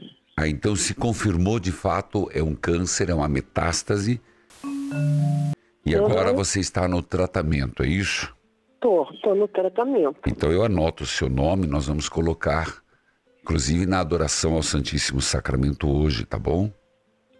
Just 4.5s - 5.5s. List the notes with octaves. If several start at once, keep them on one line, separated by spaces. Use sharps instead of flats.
C#4
D3
F3